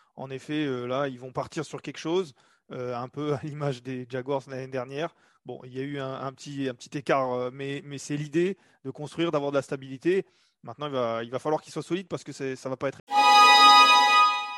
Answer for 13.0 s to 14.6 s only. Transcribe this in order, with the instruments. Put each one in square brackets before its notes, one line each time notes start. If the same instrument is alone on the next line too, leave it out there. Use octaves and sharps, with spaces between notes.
[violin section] G#5 B5 D#6